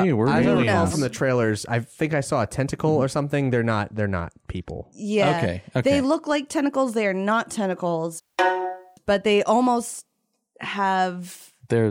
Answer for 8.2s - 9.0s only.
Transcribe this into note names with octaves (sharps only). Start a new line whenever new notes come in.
F#3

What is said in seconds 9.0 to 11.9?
but they almost have Their